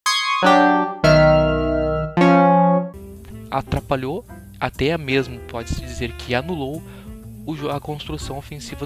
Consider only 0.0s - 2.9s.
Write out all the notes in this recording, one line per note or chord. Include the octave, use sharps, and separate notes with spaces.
C6 C#6 D#6 G#6 C7
F#3 D4 G4
B1 D#3 E5 F6
F3 C#4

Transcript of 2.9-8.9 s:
atrapalhou, até mesmo pode-se dizer que anulou a construção ofensiva